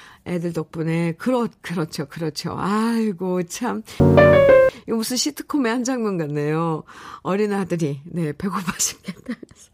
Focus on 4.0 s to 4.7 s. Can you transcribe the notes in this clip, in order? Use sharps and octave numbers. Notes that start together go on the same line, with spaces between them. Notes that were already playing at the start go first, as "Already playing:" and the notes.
Already playing: F#2 D3 F#3 A#3
D5
C#5
C5